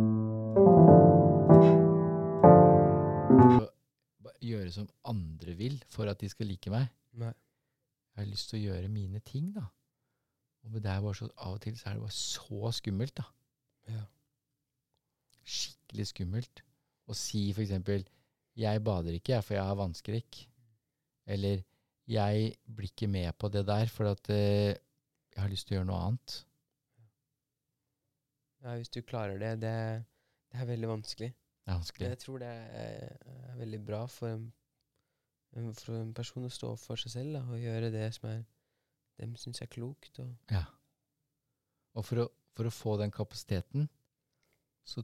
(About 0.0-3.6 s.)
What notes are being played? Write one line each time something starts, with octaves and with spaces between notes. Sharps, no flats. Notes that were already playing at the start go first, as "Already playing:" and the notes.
Already playing: A2
G3
F3
E3
D3 F3
E3 G3
D3 F3
C3
B2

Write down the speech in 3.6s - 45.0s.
å gjøre som andre vil for at de skal like meg. Nei. Jeg har lyst til å gjøre mine ting, da. Og det er bare så, av og til så er det bare så skummelt, da. Ja. Skikkelig skummelt. Å si eksempel 'Jeg bader ikke, for jeg har vannskrekk'. Eller 'Jeg blir ikke med på det der, for at eh, jeg har lyst til å gjøre noe annet'. ja, hvis du klarer det, det, det er veldig vanskelig. Det er vanskelig. Jeg tror det er, er veldig bra for en, for en person å stå for seg selv da, og gjøre det som er dem syns er klokt. Og, Ja. Og for å, for å få den kapasiteten, så